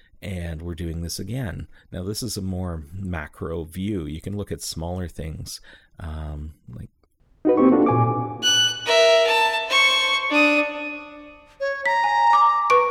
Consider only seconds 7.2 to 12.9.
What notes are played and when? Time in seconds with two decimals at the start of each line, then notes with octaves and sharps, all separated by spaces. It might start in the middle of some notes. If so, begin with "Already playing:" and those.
7.45 D#4 F#4 B4
7.57 A#3 C4 G4 C#6
7.72 D4 F4 F#4 A4
7.86 A#2 G#5 D6
8.43 F#6
8.86 A#4 E5
9.27 A5
9.69 C5 C#6
10.30 D4 D#6
11.60 C#5
11.86 A#5 B6
12.04 G#5
12.33 D6
12.70 B4 C#6 D7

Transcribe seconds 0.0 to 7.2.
and we're doing this again. Now, this is a more macro view. You can look at smaller things um, like